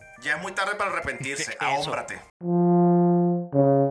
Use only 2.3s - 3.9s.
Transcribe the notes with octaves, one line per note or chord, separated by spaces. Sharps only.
F3
C#3